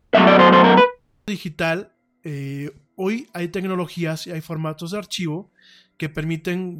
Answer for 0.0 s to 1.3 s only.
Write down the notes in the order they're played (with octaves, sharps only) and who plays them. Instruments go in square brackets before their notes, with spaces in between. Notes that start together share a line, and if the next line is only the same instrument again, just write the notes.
[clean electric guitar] B1 B2 F#3 A3 E5
D5
C5
C5
A#4
B4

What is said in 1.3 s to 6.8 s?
digital, eh, hoy hay tecnologías y hay formatos de archivo que permiten